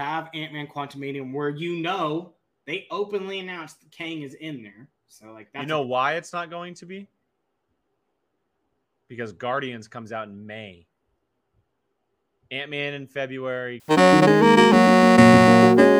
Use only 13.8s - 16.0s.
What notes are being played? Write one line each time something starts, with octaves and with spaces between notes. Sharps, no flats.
D#3
F#3 C#4
D#3
F#3
D#3 G#3
G#3 A#3
A#3 F#4
F#3 A#3
A#3
A#3
A#2 F#3
A#2
A#3
F#4
G#3 C#4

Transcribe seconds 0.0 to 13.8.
have Ant Man Quantumanium, where you know they openly announced Kang is in there. So like that's you know why it's not going to be? Because Guardians comes out in May. Ant Man in February,